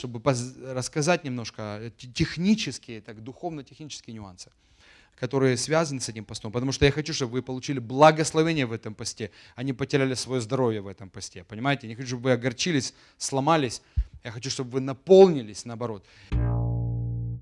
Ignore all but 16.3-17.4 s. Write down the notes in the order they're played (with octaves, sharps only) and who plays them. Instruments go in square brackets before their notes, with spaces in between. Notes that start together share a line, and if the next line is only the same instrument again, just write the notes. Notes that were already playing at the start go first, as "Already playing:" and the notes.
[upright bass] A#1